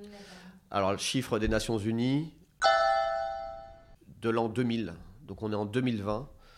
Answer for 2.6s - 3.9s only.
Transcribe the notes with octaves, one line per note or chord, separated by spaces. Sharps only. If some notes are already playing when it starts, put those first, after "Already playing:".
E5 G5 E6 F#6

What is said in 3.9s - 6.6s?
de l'an 2000, donc on est en 2020,